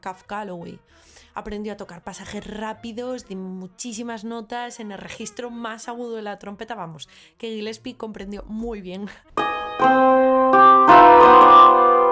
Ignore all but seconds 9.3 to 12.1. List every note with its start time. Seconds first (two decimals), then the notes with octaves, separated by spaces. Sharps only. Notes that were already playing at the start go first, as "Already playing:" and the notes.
9.37 D#5 G#5
9.79 C4 C5 G5
10.53 G4
10.87 D#4 F4 B4 E5
11.20 B3 C5 D#6
11.41 D5